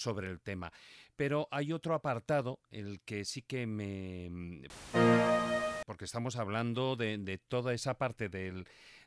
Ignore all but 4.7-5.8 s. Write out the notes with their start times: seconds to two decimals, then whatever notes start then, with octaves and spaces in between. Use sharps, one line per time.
4.93 A#2 F3 A#3 D#5